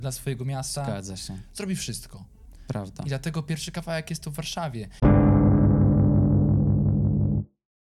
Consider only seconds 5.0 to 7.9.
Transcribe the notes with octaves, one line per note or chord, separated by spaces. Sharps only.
G1 C2 G#2 D3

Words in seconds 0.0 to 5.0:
dla swojego miasta zrobi wszystko. Prawda. I dlatego pierwszy kawałek jest tu w Warszawie.